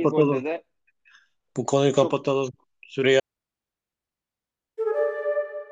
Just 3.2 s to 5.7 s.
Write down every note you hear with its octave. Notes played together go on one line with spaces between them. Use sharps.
A4
G#4
D5